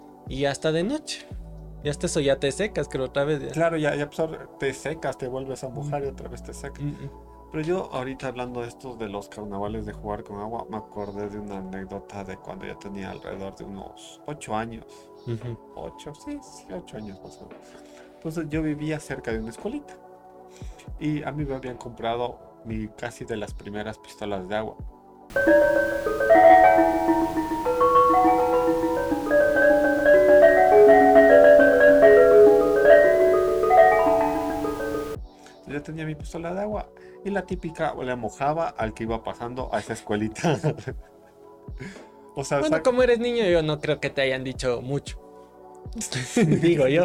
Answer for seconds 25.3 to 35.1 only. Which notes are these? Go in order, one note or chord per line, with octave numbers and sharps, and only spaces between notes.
C#5
E4 D5
C#5
C#5
C#5
A4
C#5
E5
E4 F#5
E5
E4 F#5
C#5 G#5
E4
E4
E4
E4
E4
E4
B4 A5
B4 C#6
B4 C#6
E4 F#5
E4 G#5
B4 A5
B4 B5
E4
E4
C#5
D4
A4 D5
C#5
D4 C#5
D5
D4
D4 C#5
C#5
D5
F#4
D4 D5
C#5 E5
C#5 F#5
G#4 G#5
C#4 E5
F#5
C#4
C#4 E5
B4 D5
C#4 D5
C#4 C#5
B4
D5
C#4
G#4 E5
B4
G#4
D4
A4
C#5
D5
C#5 E5
F#4
F#4
A4
A4
A4
F#5
C#5 E5
A4 G#5
B5
D4 A5
D4 A5
D4
D4
A4
C#5
A4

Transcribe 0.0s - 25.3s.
Y hasta de noche. Y hasta eso ya te secas, creo otra vez. ya. Claro, ya, ya te secas, te vuelves a mojar y otra vez te secas. Mm, mm. Pero yo ahorita hablando de estos de los carnavales de jugar con agua, me acordé de una anécdota de cuando yo tenía alrededor de unos 8 años. 8, sí, sí, 8 años más o menos. Entonces yo vivía cerca de una escuelita. Y a mí me habían comprado mi casi de las primeras pistolas de agua.